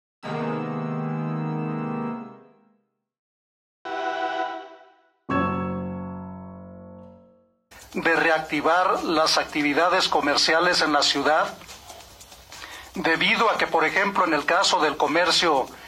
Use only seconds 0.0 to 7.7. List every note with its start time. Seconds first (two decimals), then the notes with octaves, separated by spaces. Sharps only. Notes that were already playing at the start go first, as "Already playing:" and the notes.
0.23 C3 D#3 G#3 A#3 B3 E6
3.85 E4 F#4 G4 B4 F#5
5.29 F#1 F#3 C#6 E6 G#6 E7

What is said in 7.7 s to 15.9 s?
de reactivar las actividades comerciales en la ciudad, debido a que, por ejemplo, en el caso del comercio